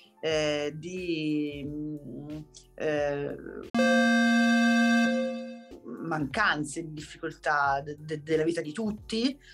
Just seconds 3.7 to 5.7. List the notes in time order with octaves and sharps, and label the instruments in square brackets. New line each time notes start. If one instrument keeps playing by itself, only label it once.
[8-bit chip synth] A#3 C5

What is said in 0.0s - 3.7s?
eh, di mh, eh,